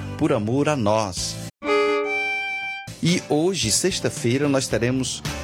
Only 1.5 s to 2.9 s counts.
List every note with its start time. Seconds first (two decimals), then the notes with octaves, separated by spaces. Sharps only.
1.63 D4 G#4
2.07 G5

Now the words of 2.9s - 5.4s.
E hoje, sexta-feira, nós teremos